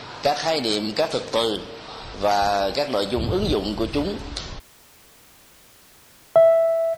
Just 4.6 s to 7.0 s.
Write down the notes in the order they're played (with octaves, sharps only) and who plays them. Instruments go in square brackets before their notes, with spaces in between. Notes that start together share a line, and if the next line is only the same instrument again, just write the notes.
[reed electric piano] E5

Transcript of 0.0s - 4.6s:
các khái niệm, các thực từ và các nội dung ứng dụng của chúng.